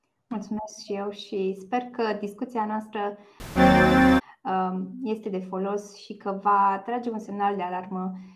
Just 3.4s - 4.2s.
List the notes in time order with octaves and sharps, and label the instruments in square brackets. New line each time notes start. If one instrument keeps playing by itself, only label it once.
[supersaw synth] D#2 F#3 C4 G5 A6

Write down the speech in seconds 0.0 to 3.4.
Mulțumesc și eu și sper că discuția noastră